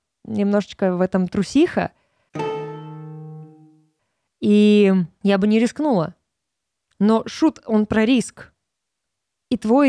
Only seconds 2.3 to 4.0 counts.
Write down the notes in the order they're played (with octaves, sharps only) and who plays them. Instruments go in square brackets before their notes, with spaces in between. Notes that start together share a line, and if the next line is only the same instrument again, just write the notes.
[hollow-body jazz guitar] D#3 A4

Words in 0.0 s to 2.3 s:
немножечко в этом трусиха,